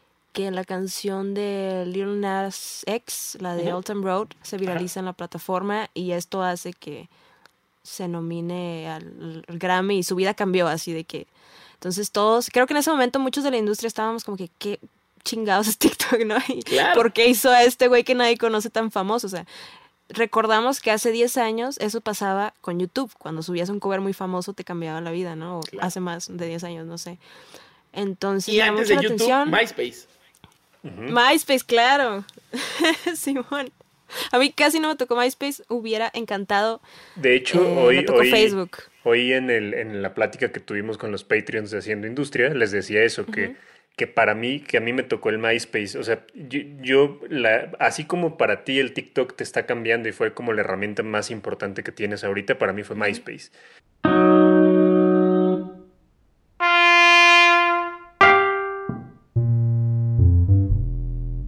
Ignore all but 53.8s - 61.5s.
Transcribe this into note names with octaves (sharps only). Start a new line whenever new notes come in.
F#3 D#4
F4
G4 F5 G5
A#2
F2
G2
E1